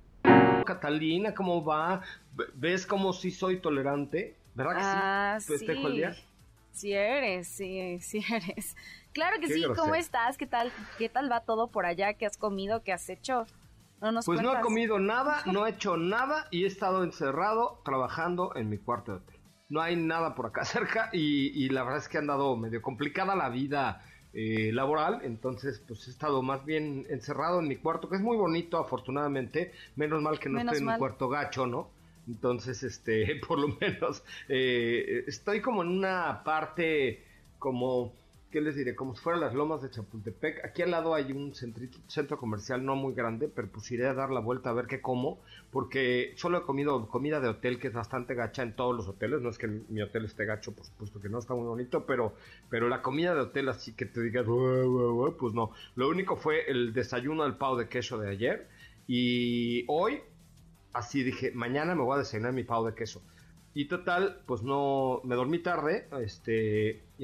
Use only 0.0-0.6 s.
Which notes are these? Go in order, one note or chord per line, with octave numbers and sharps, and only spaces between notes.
A#2 F#3 C#4